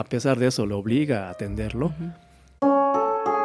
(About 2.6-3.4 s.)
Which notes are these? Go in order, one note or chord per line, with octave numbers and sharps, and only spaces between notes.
C#4
A4
G#4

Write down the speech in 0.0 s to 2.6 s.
A pesar de eso, lo obliga a atenderlo.